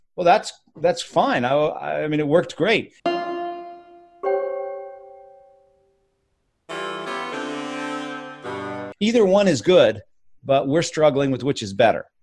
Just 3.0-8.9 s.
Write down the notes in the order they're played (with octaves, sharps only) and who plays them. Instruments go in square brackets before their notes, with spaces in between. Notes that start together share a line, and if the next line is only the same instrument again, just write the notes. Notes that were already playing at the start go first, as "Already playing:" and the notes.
[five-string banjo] F4
[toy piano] G4 C5 C#5 G5
[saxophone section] E3 G3 E4 F4 A4
B3 C#4 E4 F4 G4
D3 C4
G2 B2